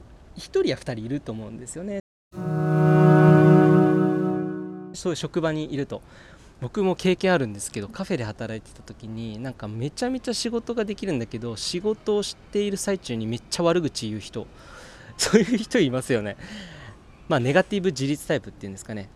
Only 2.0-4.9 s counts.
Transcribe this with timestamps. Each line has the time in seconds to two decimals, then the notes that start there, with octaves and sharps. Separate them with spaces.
2.37 D#3 F#3